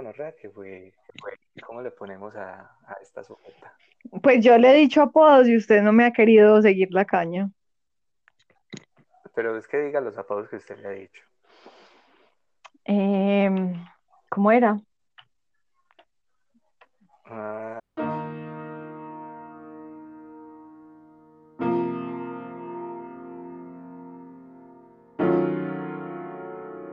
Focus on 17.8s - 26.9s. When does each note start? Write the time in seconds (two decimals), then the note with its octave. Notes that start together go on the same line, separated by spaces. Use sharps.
17.97 D#3 A#3 D#4
21.59 C3 F3 A#3
25.19 D#3 F#3 A3 C#4 F4